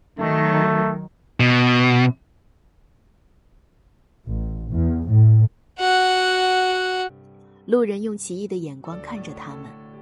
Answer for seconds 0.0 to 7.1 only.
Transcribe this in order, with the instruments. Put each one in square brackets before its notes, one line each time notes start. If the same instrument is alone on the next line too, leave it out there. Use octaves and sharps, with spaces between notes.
[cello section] D#3 F#3 [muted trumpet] A3
[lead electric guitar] B2
[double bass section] A1
E2
A2
[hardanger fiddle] F#4 F#5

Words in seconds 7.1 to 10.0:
路人用奇异的眼光看着他们，